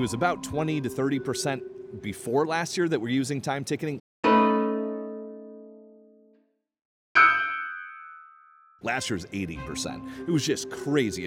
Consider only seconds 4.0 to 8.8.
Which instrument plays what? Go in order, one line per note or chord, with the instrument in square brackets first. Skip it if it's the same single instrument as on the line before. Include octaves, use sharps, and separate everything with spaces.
[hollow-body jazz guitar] A3 C#4 D#4 B4
[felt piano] D#6 E6 F#6 G6 C#7 D7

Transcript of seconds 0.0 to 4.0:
It was about 20 to 30% before last year that we were using time ticketing.